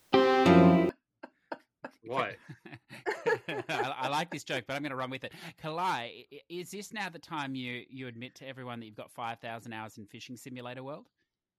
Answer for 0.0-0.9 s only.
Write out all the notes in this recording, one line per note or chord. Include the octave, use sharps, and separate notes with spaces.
C4 G4
F#2 F3 E4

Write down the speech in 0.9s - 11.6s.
what? I, I, like this joke, but I'm going to run with it. Kalai, is this now the time you you admit to everyone that you've got five thousand hours in Fishing Simulator World?